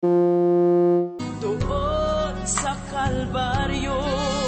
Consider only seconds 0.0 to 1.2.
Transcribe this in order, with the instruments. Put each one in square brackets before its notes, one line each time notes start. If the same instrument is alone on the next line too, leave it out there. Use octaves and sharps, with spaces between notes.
[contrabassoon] F3